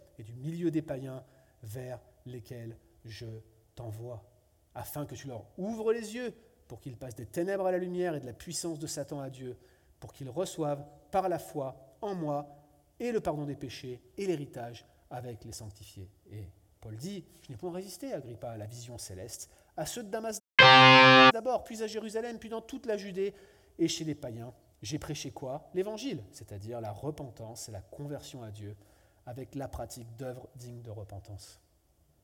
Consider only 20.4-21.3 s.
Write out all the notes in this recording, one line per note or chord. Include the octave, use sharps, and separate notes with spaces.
G4 C5